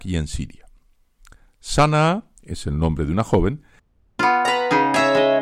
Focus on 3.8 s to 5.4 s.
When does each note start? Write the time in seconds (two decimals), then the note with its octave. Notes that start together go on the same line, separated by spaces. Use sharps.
4.19 B3 F4
4.45 B4 A#5
4.71 C#3 D#4 G#4
4.94 G#4 C#5 E5 A#5
5.15 G#3 D#5